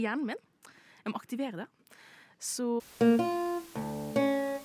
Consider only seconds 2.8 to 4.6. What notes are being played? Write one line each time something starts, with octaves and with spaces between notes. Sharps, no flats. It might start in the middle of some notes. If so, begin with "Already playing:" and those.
A#3
F4
D2
C#4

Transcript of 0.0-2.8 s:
hjernen min. Jeg må aktivere det. Så